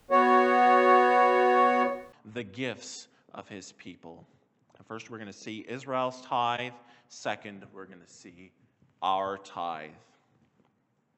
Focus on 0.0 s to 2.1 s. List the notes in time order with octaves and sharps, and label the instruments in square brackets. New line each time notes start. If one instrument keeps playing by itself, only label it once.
[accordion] B3 F#4 C#5